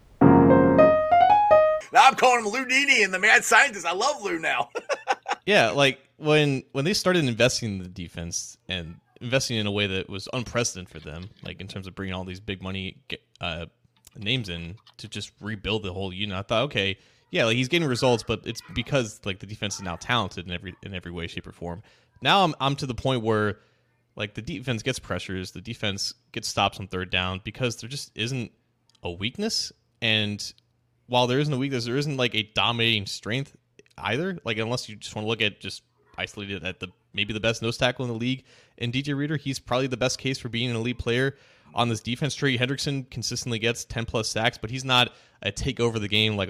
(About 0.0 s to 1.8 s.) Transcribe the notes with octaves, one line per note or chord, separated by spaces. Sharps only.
G#1 F#2 C#3 F3 A#3 A#4
C5
D#5
F5
F#5
G#5
D#5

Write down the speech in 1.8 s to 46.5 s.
Now I'm calling him Lou Dini and the mad scientist. I love Lou now. yeah, like when when they started investing in the defense and investing in a way that was unprecedented for them, like in terms of bringing all these big money uh, names in to just rebuild the whole unit. I thought, okay, yeah, like he's getting results, but it's because like the defense is now talented in every in every way, shape, or form. Now I'm I'm to the point where like the defense gets pressures, the defense gets stops on third down because there just isn't a weakness. And while there isn't a weakness, there isn't like a dominating strength either. Like unless you just want to look at just isolated at the maybe the best nose tackle in the league. And DJ Reader, he's probably the best case for being an elite player on this defense. Trey. Hendrickson consistently gets 10 plus sacks, but he's not a take over the game like